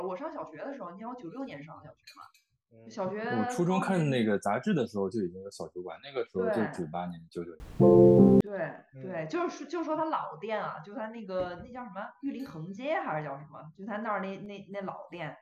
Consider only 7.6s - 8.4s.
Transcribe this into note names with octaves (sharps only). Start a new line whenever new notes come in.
C3 G3 F4 A4 C5
G3 C4 G4